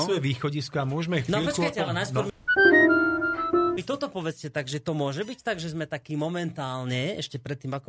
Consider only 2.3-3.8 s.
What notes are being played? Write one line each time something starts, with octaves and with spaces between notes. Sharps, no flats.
F#6
G4 G6
F4
D#4 A#6
E4
F6
F6
E6
F4 E6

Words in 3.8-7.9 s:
mi toto povedzte, takže to môže byť tak, že sme taký momentálne, ešte predtým, ako